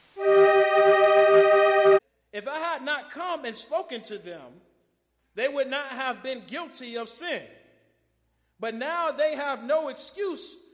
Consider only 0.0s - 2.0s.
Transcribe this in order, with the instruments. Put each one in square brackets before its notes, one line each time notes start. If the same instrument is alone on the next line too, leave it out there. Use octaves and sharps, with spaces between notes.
[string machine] G4 D#5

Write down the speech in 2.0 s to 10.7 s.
If I had not come and spoken to them, they would not have been guilty of sin. But now they have no excuse